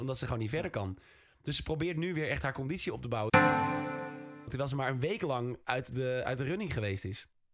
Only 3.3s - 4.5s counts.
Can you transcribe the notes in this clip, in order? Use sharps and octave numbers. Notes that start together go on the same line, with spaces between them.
D3 C4 D4